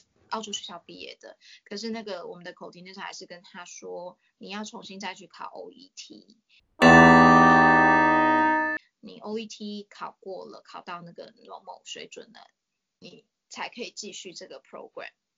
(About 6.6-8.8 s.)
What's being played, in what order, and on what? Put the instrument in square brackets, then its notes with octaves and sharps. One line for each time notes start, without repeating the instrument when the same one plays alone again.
[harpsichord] E2 [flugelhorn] D#4 [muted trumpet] G4 [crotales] A6 B6 E7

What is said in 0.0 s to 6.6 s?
澳洲学校毕业的，可是那个我们的 coordinator 还是跟他说，你要重新再去考 OET，